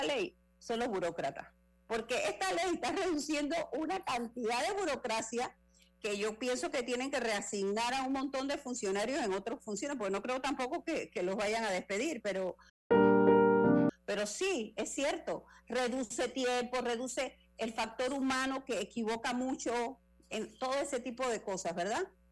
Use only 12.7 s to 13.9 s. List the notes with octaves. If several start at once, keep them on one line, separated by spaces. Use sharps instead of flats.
A#2 G3 D4 A#4
A#4
C3 F3 A#3 D4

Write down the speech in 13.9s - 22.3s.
pero sí, es cierto, reduce tiempo, reduce el factor humano que equivoca mucho en todo ese tipo de cosas, ¿verdad?